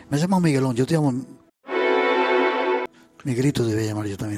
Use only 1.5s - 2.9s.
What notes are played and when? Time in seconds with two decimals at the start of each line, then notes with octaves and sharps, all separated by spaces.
1.68 C4 C#4 E4 F#4 A4 B4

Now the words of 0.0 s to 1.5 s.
Me llamo Miguelón, yo te llamo